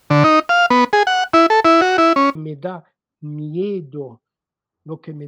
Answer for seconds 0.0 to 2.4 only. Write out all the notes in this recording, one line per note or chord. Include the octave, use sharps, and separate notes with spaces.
D3
D#4
F5
B3
G#4
F#5
E4
A4
E4
F#4
E4
C#4